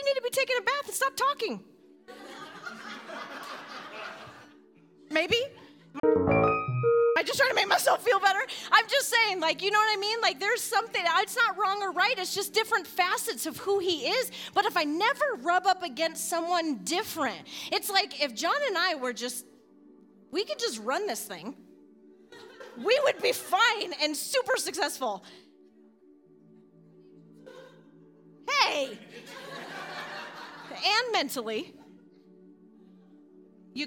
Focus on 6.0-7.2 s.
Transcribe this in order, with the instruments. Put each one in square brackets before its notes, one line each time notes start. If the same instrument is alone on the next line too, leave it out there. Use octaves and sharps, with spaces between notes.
[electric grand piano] D#4 A#4 [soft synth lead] A4
[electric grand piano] F#2
A1 C#5 D7
D#6 D#7
[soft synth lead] B2
A#4